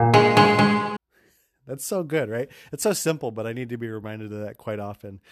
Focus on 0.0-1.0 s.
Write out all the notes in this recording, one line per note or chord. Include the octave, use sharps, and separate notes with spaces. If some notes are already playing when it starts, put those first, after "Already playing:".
Already playing: A#2
G#3
G#3
G#3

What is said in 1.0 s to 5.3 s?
that's so good, right? It's so simple, but I need to be reminded of that quite often.